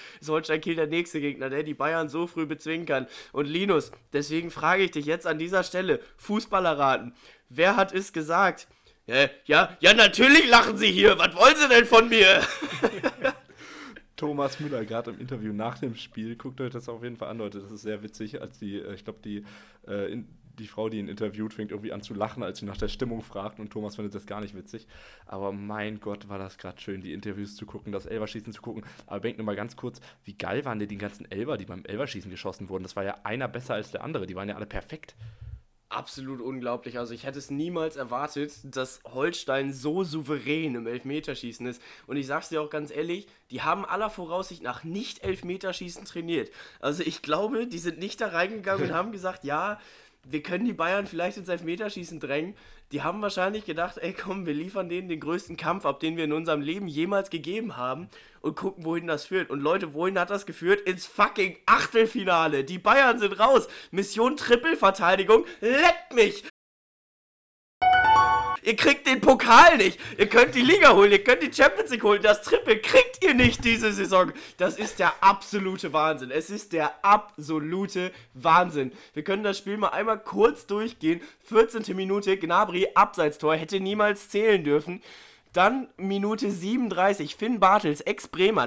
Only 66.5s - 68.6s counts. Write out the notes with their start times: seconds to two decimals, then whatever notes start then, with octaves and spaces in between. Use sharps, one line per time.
67.82 F#5
67.93 F#6
68.04 A5
68.16 C#6